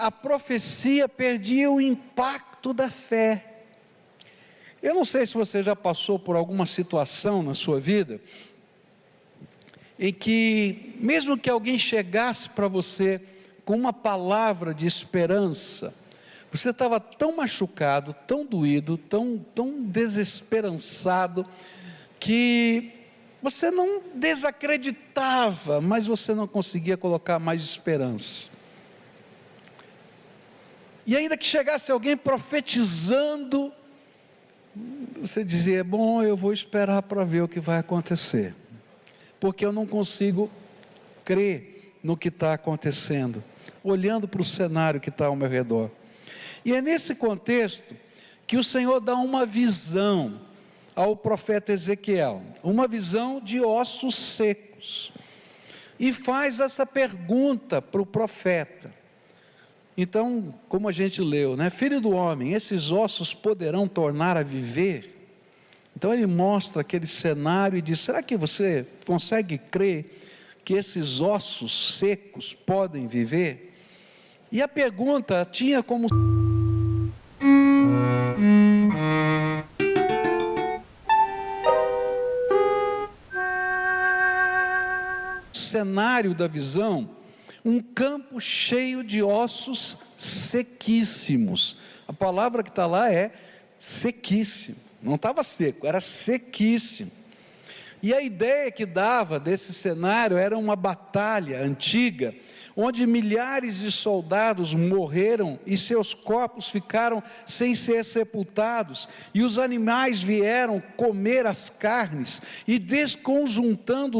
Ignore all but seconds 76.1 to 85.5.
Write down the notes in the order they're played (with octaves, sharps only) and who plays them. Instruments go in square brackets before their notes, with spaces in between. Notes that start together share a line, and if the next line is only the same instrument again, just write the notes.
[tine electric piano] E2 A2 E4 D6
[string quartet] C#4
B2
G#3
D#3
[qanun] G4
F#4
A3
F4
D6
F#4
[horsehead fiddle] G4 [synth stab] A5
[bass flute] B4 [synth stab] C5 D#5 A#5
[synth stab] G4 [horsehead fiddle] G#4
[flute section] F#4 G6